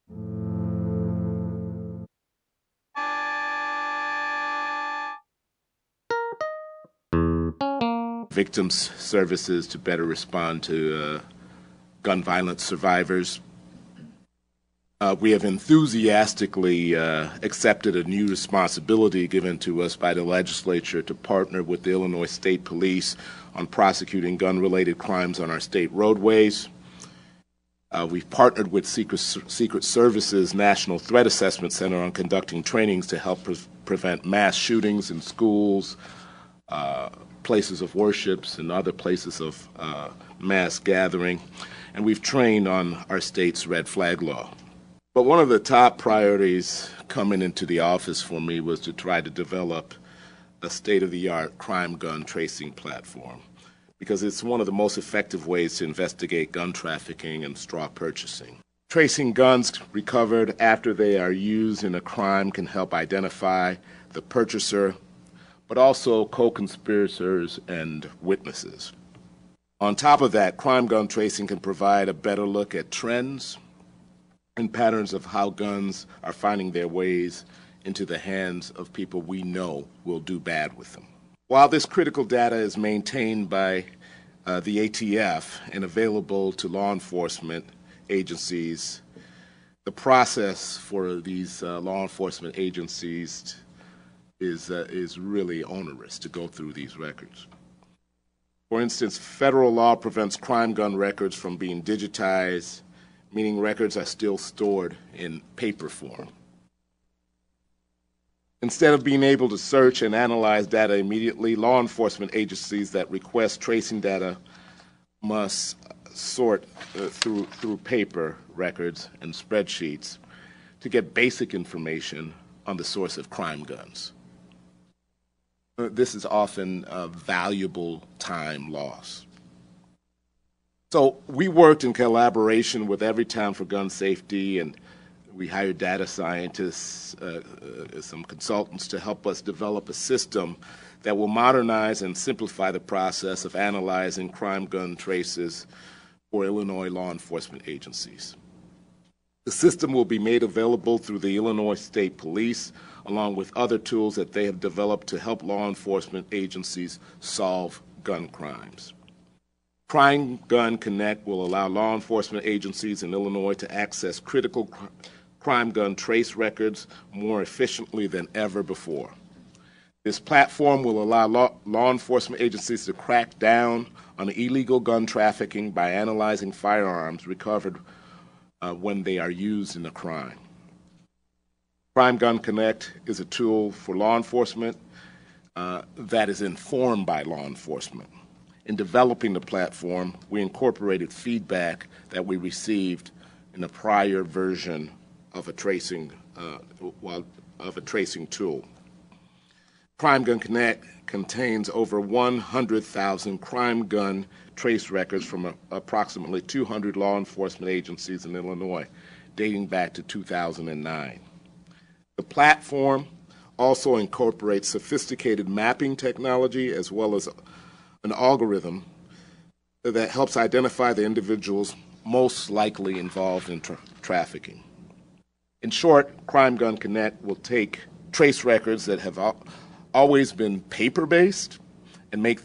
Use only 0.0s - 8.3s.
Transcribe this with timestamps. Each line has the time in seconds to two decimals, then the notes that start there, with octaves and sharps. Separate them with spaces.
0.12 F2 A2
2.97 G#5 A5 D6
6.11 A#4
6.41 D#5
7.13 E2
7.61 C#4
7.81 A#3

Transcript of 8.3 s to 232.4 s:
victims services to better respond to uh, gun violence survivors. Uh, we have enthusiastically uh, accepted a new responsibility given to us by the legislature to partner with the Illinois State Police on prosecuting gun related crimes on our state roadways. Uh, we've partnered with Secret, Secret, Services National Threat Assessment Center on conducting trainings to help pre- prevent mass shootings in schools, uh, places of worships, and other places of uh, mass gathering. And we've trained on our state's red flag law. But one of the top priorities coming into the office for me was to try to develop a state of the art crime gun tracing platform because it's one of the most effective ways to investigate gun trafficking and straw purchasing. Tracing guns recovered after they are used in a crime can help identify the purchaser, but also co conspirators and witnesses. On top of that, crime gun tracing can provide a better look at trends and patterns of how guns are finding their ways into the hands of people we know will do bad with them. While this critical data is maintained by uh, the ATF and available to law enforcement agencies, the process for these uh, law enforcement agencies is, uh, is really onerous to go through these records. For instance, federal law prevents crime gun records from being digitized, meaning records are still stored in paper form. Instead of being able to search and analyze data immediately, law enforcement agencies that request tracing data must sort uh, through, through paper records and spreadsheets to get basic information on the source of crime guns. uh, this is often a valuable time loss. So we worked in collaboration with Everytown for Gun Safety, and we hired data scientists, uh, uh, some consultants to help us develop a system that will modernize and simplify the process of analyzing crime gun traces for Illinois law enforcement agencies. The system will be made available through the Illinois State Police, along with other tools that they have developed to help law enforcement agencies solve gun crimes. Crime Gun Connect will allow law enforcement agencies in Illinois to access critical cr- crime gun trace records more efficiently than ever before. This platform will allow law, law, enforcement agencies to crack down on illegal gun trafficking by analyzing firearms recovered uh, when they are used in a crime. Crime Gun Connect is a tool for law enforcement uh, that is informed by law enforcement. In developing the platform, we incorporated feedback that we received in a prior version of a tracing uh, of a tracing tool. Crime Gun Connect contains over 100,000 crime gun trace records from a, approximately 200 law enforcement agencies in Illinois, dating back to 2009. The platform also incorporates sophisticated mapping technology as well as an algorithm that helps identify the individuals most likely involved in tra- trafficking. In short, Crime Gun Connect will take trace records that have always been paper based and make